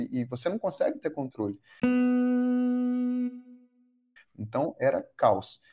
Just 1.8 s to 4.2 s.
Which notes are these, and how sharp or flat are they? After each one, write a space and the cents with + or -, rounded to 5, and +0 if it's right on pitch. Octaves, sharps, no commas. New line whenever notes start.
B3 +10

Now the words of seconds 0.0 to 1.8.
e, e você não consegue ter controle.